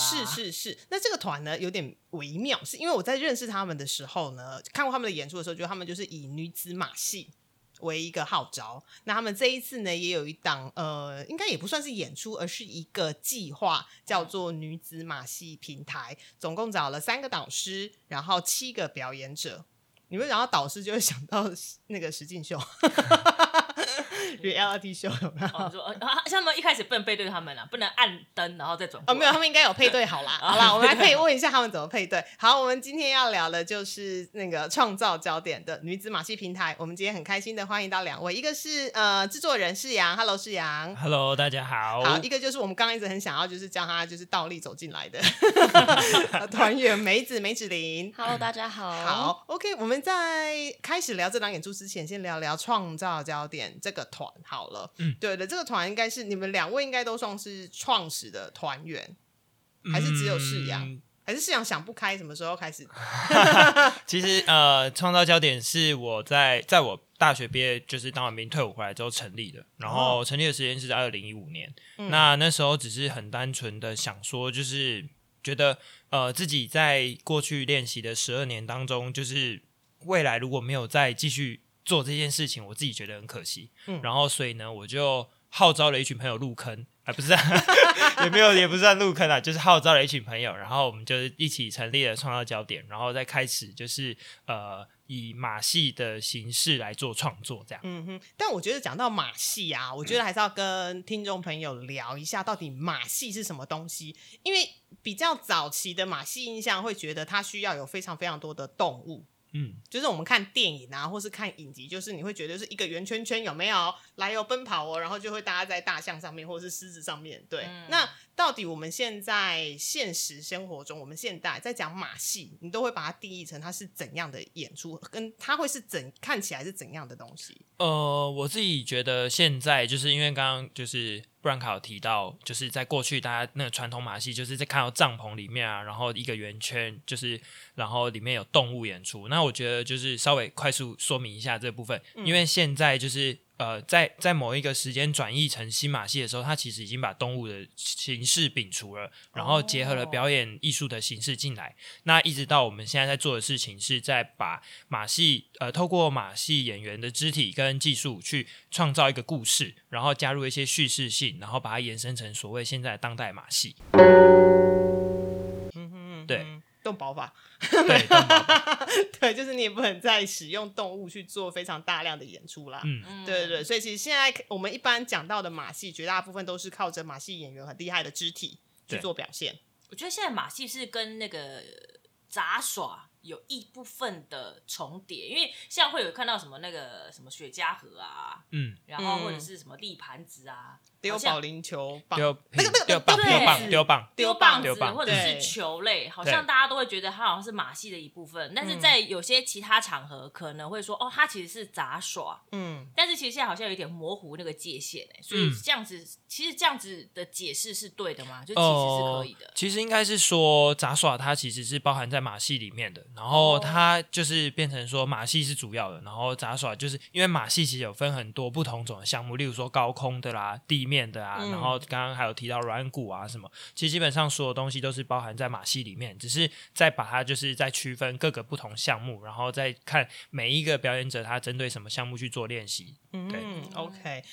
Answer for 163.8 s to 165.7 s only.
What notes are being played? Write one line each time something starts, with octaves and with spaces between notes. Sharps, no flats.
G2 F#3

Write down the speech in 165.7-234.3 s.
嗯哼，对。动保法，对， 保法。对，就是你也不能再使用动物去做非常大量的演出啦。嗯，对对对，所以其实现在我们一般讲到的马戏，绝大部分都是靠着马戏演员很厉害的肢体去做表现。我觉得现在马戏是跟那个杂耍有一部分的重叠，因为像会有看到什么那个什么雪茄盒啊，嗯，然后嗯或者是什么立盘子啊，丢保龄球棒，丢丢棒对丢棒丢棒，丢棒子丢棒或者是球类，好像大家都会觉得它好像是马戏的一部分，但是在有些其他场合可能会说，哦，它其实是杂耍，嗯，但是其实现在好像有点模糊那个界限哎，所以嗯。这样子，其实这样子的解释是对的吗？就其实是可以的。哦其实应该是说杂耍它其实是包含在马戏里面的，然后哦。它就是变成说马戏是主要的，然后杂耍就是因为马戏其实有分很多不同种的项目，例如说高空的啦、地面的啊，嗯然后刚刚还有提到软骨啊什么，其实基本上所有东西都是包含在马戏里面，只是再把它就是在区分各个不同项目，然后再看每一个表演者他针对什么项目去做练习。对嗯，OK。